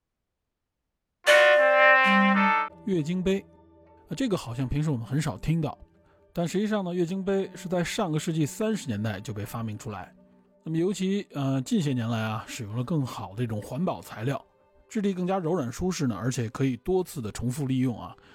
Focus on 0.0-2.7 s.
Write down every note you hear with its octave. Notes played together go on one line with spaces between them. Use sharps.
B3 F4 F#4 D5
C4
G3
D4 D#4 A4